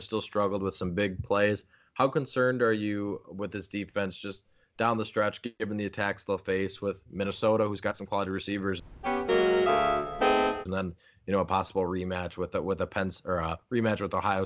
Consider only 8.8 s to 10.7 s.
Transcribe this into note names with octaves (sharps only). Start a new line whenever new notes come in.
B3 C#4 G4
F#3 G#3 A#3 A#4
D2 G#4 E5 F5
A3 B3 C4 D#4 G#4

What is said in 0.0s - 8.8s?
of still struggled with some big plays. How concerned are you with this defense just down the stretch, given the attacks they'll face with Minnesota, who's got some quality receivers,